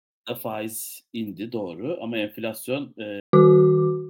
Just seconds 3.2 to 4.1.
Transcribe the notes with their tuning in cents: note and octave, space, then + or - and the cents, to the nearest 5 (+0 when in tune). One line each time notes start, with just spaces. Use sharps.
D#3 +0 F#4 +0 D6 +5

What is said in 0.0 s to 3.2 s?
da faiz indi doğru ama enflasyon